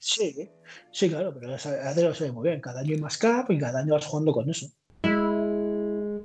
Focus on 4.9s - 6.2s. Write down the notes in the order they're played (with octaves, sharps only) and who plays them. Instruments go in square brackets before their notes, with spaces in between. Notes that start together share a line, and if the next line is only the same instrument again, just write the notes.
[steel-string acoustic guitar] G#3 [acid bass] E4